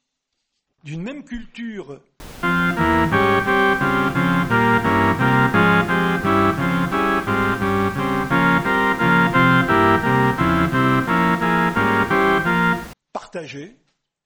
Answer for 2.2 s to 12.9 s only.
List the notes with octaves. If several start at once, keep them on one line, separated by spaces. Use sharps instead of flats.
F3 C4 F4
E2 E3 A#3
G#2 G3 C#4 G4 C#5
G3 C4 G4 C#5
C#3 G3 C4 F4
C#3 F3 C4
A#2 G3 A#3 F4
G2 E3 A#3 C#4
C3 G3 A#3 F4
G#2 F3 G#3 C#4 F4
F3 G#3 C4 G4
G2 E3 G3 C#4 E4
C#3 F3 C4
G3 C#4 E4 G#4
G#2 G3 C4 F4
G2 G3 C#4
C#3 G3 C4
C#3 F3 A#3 C#4 F4
G3 C4 F4 A#4
C#3 F3 A#3 F4
C3 F3 C4 F4 C5
G2 E3 A#3 E4 G4
C3 G3 A#3
E2 C#3 F3 C4 E4
C3 G3 C4 E4
F3 A#3 C#4 E4
F3 A#3 E4 G#4
G#2 G3 A#3 C#4 F4
E3 G3 C#4 G4 C5
F3 A#3 F4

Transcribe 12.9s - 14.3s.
partagée,